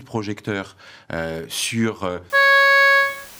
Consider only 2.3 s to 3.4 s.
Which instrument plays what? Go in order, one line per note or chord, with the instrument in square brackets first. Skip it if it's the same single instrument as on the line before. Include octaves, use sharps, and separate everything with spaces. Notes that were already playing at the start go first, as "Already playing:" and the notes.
[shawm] C#5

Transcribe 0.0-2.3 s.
projecteur sur